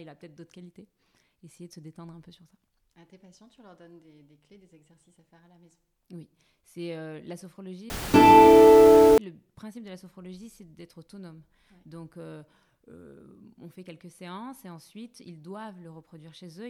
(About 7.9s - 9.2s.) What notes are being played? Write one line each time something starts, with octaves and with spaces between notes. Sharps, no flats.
D4 E4 A4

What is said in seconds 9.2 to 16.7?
Le principe de la sophrologie, c'est d'être autonome. Ouais. Donc, euh, euh, on fait quelques séances et ensuite, ils doivent le reproduire chez eux.